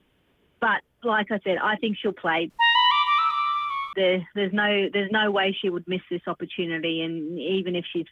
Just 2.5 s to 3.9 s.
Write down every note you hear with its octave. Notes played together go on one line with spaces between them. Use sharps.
A#5
B5
D6
D6
E6
D6
C#6